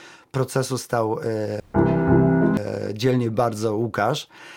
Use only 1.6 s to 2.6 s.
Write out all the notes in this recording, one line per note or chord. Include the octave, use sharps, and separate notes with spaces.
C2 C3 E3
C2 C3 E3
E3 G#3